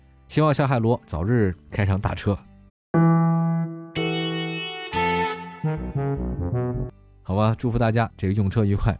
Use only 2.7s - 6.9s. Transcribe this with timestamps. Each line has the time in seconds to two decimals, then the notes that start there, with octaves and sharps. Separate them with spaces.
2.94 E3
3.96 E3 F#4 G4 A4 F#5
4.93 F2 F3 B3 A4
5.64 D#3
5.77 B1
5.95 C#3
6.17 B1
6.38 F2
6.52 B2
6.74 F#1